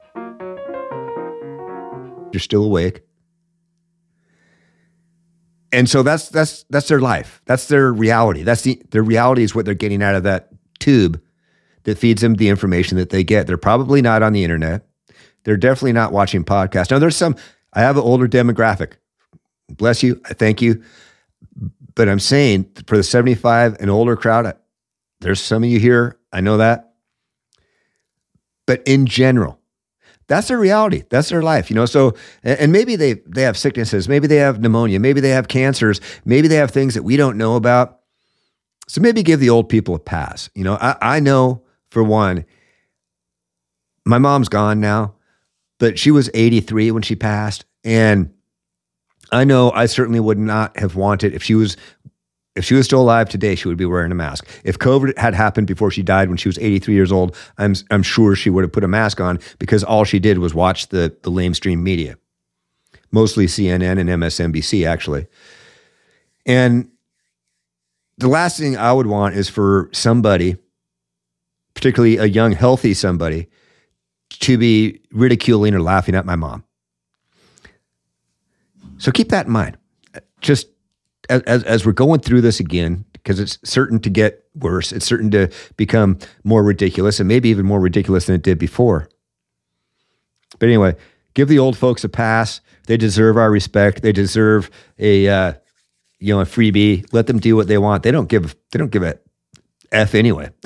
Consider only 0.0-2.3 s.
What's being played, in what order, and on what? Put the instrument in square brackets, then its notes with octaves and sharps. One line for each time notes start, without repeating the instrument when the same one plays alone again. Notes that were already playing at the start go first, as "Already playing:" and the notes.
Already playing: [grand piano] D#5
[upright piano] F#3 A#3 F4
[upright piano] F#3 [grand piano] C#5
[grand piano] C#5
[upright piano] C#4 F4
[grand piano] C5
[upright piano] C3 [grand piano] A#4
[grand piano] A#4
[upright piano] F3 C4 D#4
C#3
[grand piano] F#4
[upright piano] F#3 C#4
[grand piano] F4
[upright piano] C3 [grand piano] F#4
[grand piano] F4
[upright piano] F3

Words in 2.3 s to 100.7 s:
you're still awake and so that's that's that's their life. That's their reality. That's the their reality is what they're getting out of that tube that feeds them the information that they get. They're probably not on the internet. They're definitely not watching podcasts. Now there's some I have an older demographic. Bless you. I thank you. But I'm saying for the 75 and older crowd, there's some of you here. I know that. But in general, that's their reality. That's their life, you know. So, and maybe they they have sicknesses, maybe they have pneumonia, maybe they have cancers, maybe they have things that we don't know about. So maybe give the old people a pass. You know, I, I know for one, my mom's gone now, but she was 83 when she passed, and I know I certainly would not have wanted if she was if she was still alive today, she would be wearing a mask. If COVID had happened before she died when she was 83 years old, I'm, I'm sure she would have put a mask on because all she did was watch the, the lamestream media, mostly CNN and MSNBC, actually. And the last thing I would want is for somebody, particularly a young, healthy somebody, to be ridiculing or laughing at my mom. So keep that in mind. Just as, as we're going through this again, because it's certain to get worse. It's certain to become more ridiculous and maybe even more ridiculous than it did before. But anyway, give the old folks a pass. They deserve our respect. They deserve a uh, you know a freebie. Let them do what they want. They don't give they don't give a f anyway.